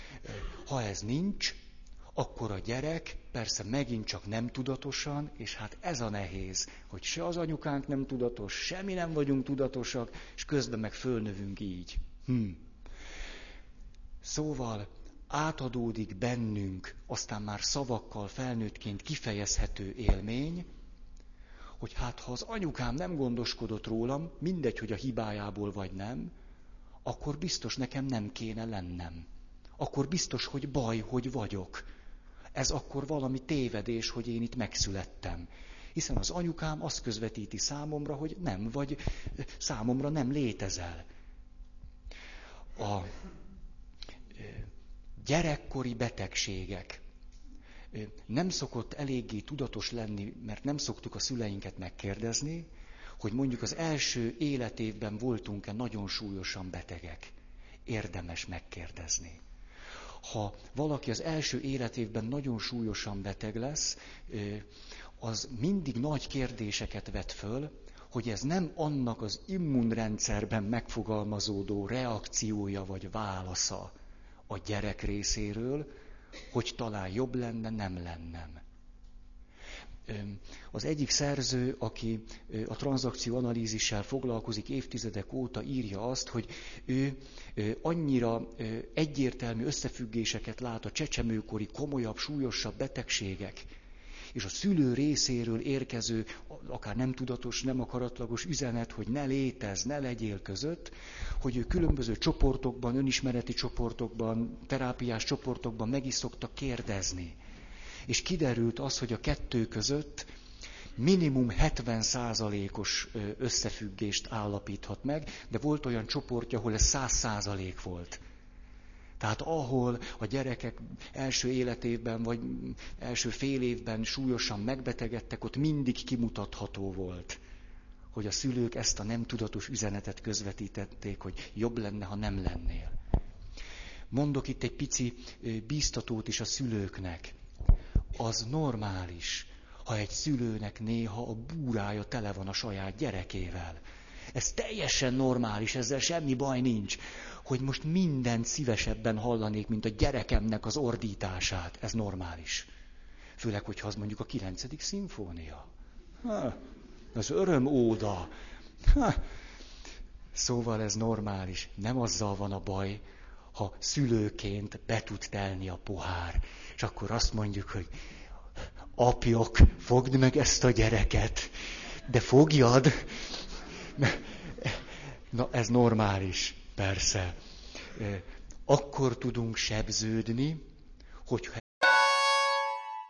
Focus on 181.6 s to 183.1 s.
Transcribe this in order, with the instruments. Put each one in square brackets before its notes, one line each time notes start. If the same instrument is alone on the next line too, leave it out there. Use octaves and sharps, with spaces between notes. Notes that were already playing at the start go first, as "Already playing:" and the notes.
[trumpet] C#5 [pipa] F#5 [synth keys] A5 B5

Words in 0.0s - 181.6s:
Ha ez nincs, akkor a gyerek persze megint csak nem tudatosan, és hát ez a nehéz, hogy se az anyukánk nem tudatos, semmi nem vagyunk tudatosak, és közben meg fölnövünk így. Hm. Szóval átadódik bennünk, aztán már szavakkal felnőttként kifejezhető élmény, hogy hát ha az anyukám nem gondoskodott rólam, mindegy, hogy a hibájából vagy nem, akkor biztos nekem nem kéne lennem. Akkor biztos, hogy baj, hogy vagyok ez akkor valami tévedés, hogy én itt megszülettem. Hiszen az anyukám azt közvetíti számomra, hogy nem vagy, számomra nem létezel. A gyerekkori betegségek nem szokott eléggé tudatos lenni, mert nem szoktuk a szüleinket megkérdezni, hogy mondjuk az első életévben voltunk-e nagyon súlyosan betegek. Érdemes megkérdezni ha valaki az első életévben nagyon súlyosan beteg lesz, az mindig nagy kérdéseket vet föl, hogy ez nem annak az immunrendszerben megfogalmazódó reakciója vagy válasza a gyerek részéről, hogy talán jobb lenne, nem lennem. Az egyik szerző, aki a tranzakció analízissel foglalkozik évtizedek óta, írja azt, hogy ő annyira egyértelmű összefüggéseket lát a csecsemőkori komolyabb, súlyosabb betegségek, és a szülő részéről érkező, akár nem tudatos, nem akaratlagos üzenet, hogy ne létez, ne legyél között, hogy ő különböző csoportokban, önismereti csoportokban, terápiás csoportokban meg is szoktak kérdezni és kiderült az, hogy a kettő között minimum 70%-os összefüggést állapíthat meg, de volt olyan csoportja, ahol ez 100% volt. Tehát ahol a gyerekek első életében, vagy első fél évben súlyosan megbetegedtek, ott mindig kimutatható volt, hogy a szülők ezt a nem tudatos üzenetet közvetítették, hogy jobb lenne, ha nem lennél. Mondok itt egy pici bíztatót is a szülőknek az normális, ha egy szülőnek néha a búrája tele van a saját gyerekével. Ez teljesen normális, ezzel semmi baj nincs, hogy most mindent szívesebben hallanék, mint a gyerekemnek az ordítását. Ez normális. Főleg, hogyha az mondjuk a kilencedik szimfónia. Ha, az öröm óda. Ha. Szóval ez normális. Nem azzal van a baj, ha szülőként be tud telni a pohár. Akkor azt mondjuk, hogy apjok, fogd meg ezt a gyereket, de fogjad. Na, ez normális, persze. Akkor tudunk sebződni, hogyha